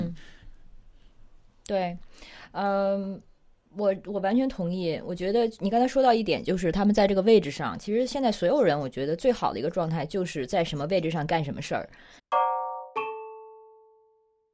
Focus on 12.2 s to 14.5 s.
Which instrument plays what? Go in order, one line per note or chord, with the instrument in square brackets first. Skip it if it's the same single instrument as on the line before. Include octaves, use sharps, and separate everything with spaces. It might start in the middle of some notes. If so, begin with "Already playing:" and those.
[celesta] C5 D5 F#5 A#5 C#6 D6
A4 A5 C#6 E7